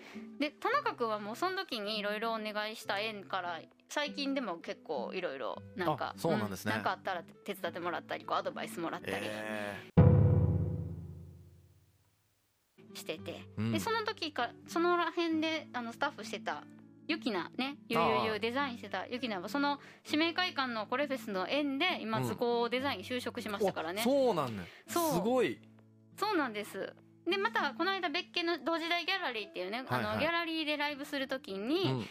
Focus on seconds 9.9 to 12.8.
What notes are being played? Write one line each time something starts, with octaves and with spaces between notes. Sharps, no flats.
F2 G#2 C#3 E3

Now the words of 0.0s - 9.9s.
ん。で田中君はもうその時にいろいろお願いした縁から最近でも結構いろいろなんかあそうなんですね。なんかあったら手伝ってもらったりこうアドバイスもらったりえ